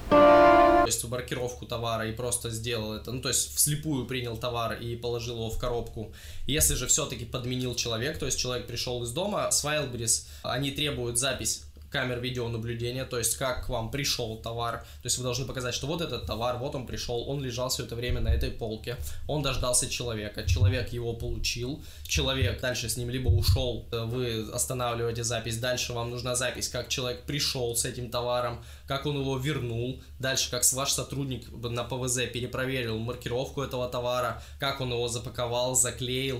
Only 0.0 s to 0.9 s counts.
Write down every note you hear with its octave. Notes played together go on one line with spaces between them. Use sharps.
D4 E4 F4 D5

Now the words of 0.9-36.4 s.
есть, маркировку товара и просто сделал это, ну, то есть, вслепую принял товар и положил его в коробку. Если же все-таки подменил человек, то есть, человек пришел из дома, с Wildberries, они требуют запись камер видеонаблюдения, то есть как к вам пришел товар, то есть вы должны показать, что вот этот товар, вот он пришел, он лежал все это время на этой полке, он дождался человека, человек его получил, человек дальше с ним либо ушел, э, вы останавливаете запись, дальше вам нужна запись, как человек пришел с этим товаром, как он его вернул, дальше как ваш сотрудник на ПВЗ перепроверил маркировку этого товара, как он его запаковал, заклеил,